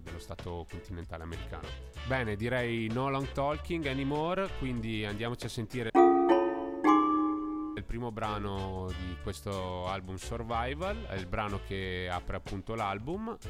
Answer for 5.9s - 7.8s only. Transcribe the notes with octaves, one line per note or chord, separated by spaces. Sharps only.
C#4 F4 G#4 A4 F5 D#6
E4 A4 C#5 A5 B5
D#4 G4 G#4 G#5 C6 D6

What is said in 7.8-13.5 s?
il primo brano di questo album Survival, è il brano che apre appunto l'album